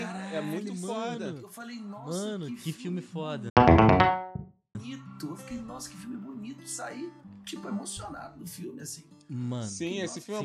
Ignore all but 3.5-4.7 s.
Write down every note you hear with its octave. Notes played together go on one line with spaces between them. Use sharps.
B2
E2
A2
F#2
F#3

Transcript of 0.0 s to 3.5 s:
Caralho, é muito mano. foda. Eu falei, nossa, Mano, que filme foda.